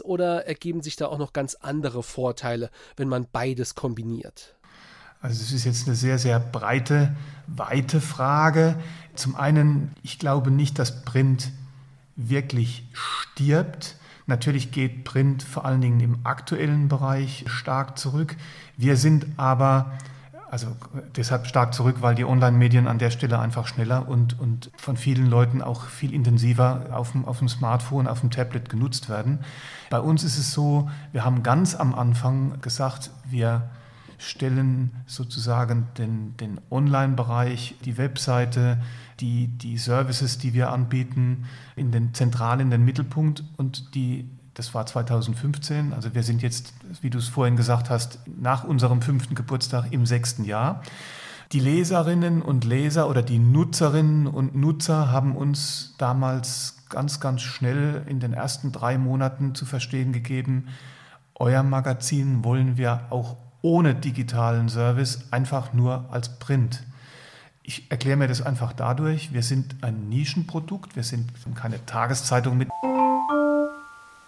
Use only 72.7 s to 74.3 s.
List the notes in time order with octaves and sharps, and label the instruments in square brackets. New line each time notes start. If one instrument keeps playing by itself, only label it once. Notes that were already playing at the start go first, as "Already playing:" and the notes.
Already playing: [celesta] F5 A5
[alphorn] C4 [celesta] G5 A#5
[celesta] A#5
A5 C6
[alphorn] D4 [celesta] D6 F6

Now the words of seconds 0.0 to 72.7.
Oder ergeben sich da auch noch ganz andere Vorteile, wenn man beides kombiniert? Also es ist jetzt eine sehr, sehr breite, weite Frage. Zum einen, ich glaube nicht, dass Print wirklich stirbt. Natürlich geht Print vor allen Dingen im aktuellen Bereich stark zurück. Wir sind aber also deshalb stark zurück, weil die Online-Medien an der Stelle einfach schneller und, und von vielen Leuten auch viel intensiver auf dem, auf dem Smartphone, auf dem Tablet genutzt werden. Bei uns ist es so, wir haben ganz am Anfang gesagt, wir stellen sozusagen den, den Online-Bereich, die Webseite, die, die Services, die wir anbieten, in den zentral in den Mittelpunkt und die das war 2015, also wir sind jetzt, wie du es vorhin gesagt hast, nach unserem fünften Geburtstag im sechsten Jahr. Die Leserinnen und Leser oder die Nutzerinnen und Nutzer haben uns damals ganz, ganz schnell in den ersten drei Monaten zu verstehen gegeben, euer Magazin wollen wir auch ohne digitalen Service einfach nur als Print. Ich erkläre mir das einfach dadurch, wir sind ein Nischenprodukt, wir sind keine Tageszeitung mit